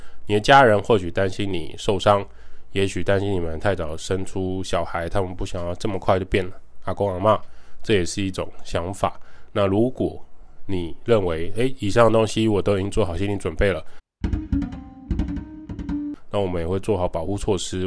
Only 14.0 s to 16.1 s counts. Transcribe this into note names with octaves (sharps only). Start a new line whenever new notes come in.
E4
D#4
C#4
B3
C4
E4
D#4
D4
D#4
E4
D#4
D4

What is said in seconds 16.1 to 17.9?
那我们也会做好保护措施。